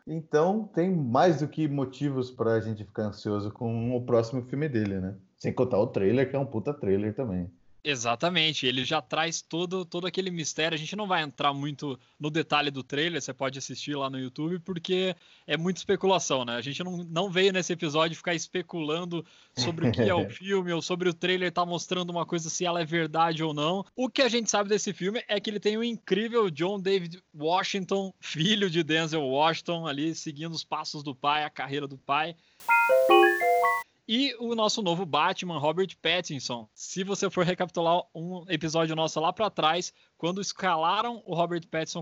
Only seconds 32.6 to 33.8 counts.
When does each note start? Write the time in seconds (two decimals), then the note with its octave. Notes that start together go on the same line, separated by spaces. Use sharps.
32.69 A#5 F6 C7 D#7
32.89 C5 E5
33.09 F4 G#4 G5 C#6 D#7 F#7
33.23 G#6 A6
33.40 B4 F5 C7
33.62 A#5 C#6 B6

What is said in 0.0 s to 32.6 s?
Então tem mais do que motivos para a gente ficar ansioso com o próximo filme dele, né? Sem contar o trailer, que é um puta trailer também. Exatamente, ele já traz todo, todo aquele mistério. A gente não vai entrar muito no detalhe do trailer, você pode assistir lá no YouTube, porque é muita especulação, né? A gente não, não veio nesse episódio ficar especulando sobre o que é o filme ou sobre o trailer tá mostrando uma coisa se ela é verdade ou não. O que a gente sabe desse filme é que ele tem o incrível John David Washington, filho de Denzel Washington, ali seguindo os passos do pai, a carreira do pai.